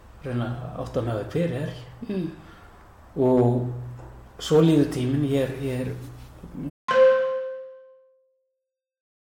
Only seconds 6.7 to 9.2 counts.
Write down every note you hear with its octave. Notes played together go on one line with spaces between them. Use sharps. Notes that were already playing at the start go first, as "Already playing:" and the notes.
C5 C6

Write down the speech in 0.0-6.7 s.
reyna átt að með að hver er ég mm. Og svo líður tímin ég er, er